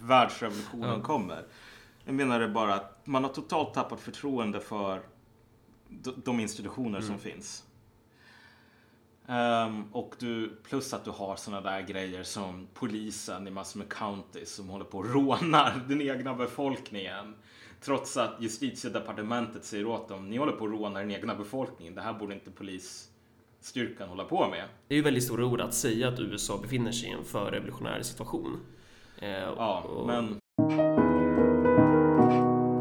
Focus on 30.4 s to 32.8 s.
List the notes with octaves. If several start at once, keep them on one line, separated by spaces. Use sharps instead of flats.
D#3
D#5
E2 B4
B4
E2 A#4
B4
D#3
A#4
B2 F#4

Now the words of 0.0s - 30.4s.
Världsrevolutionen mm. kommer. Jag menar det bara att man har totalt tappat förtroende för de institutioner mm. som finns. Um, och du, plus att du har sådana där grejer som polisen i massor med counties som håller på och rånar den egna befolkningen. Trots att justitiedepartementet säger åt dem, ni håller på att råna den egna befolkningen. Det här borde inte polisstyrkan hålla på med. Det är ju väldigt stora ord att säga att USA befinner sig i en förrevolutionär situation. Eh, ja, och, men...